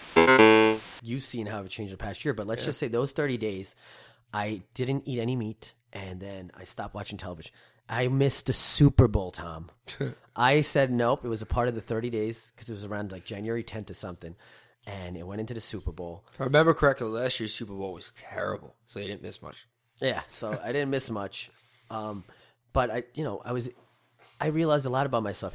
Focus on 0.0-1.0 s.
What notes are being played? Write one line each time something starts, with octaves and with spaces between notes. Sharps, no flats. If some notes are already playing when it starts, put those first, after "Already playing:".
E2
C3
A2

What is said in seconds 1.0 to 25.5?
you've seen how it changed the past year, but let's just say those 30 days, I didn't eat any meat and then I stopped watching television. I missed the Super Bowl, Tom. I said nope. It was a part of the 30 days because it was around like January 10th or something. And it went into the Super Bowl. If I remember correctly, last year's Super Bowl was terrible, so they didn't miss much. Yeah, so I didn't miss much. Um, but I, you know, I was, I realized a lot about myself.